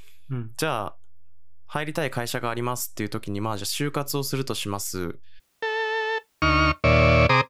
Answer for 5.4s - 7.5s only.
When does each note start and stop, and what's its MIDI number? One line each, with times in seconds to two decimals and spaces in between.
5.62 6.18 69
6.42 6.71 38
6.42 6.71 63
6.42 6.71 85
6.42 6.71 89
6.84 7.26 39
6.84 7.26 46
6.84 7.26 73
6.84 7.26 74
6.84 7.26 76
7.29 7.41 48
7.29 7.41 68
7.29 7.41 72
7.29 7.41 82
7.29 7.41 86
7.29 7.41 87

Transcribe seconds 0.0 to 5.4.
うん。じゃあ、入りたい会社がありますっていう時に、まあじゃあ就活をするとします。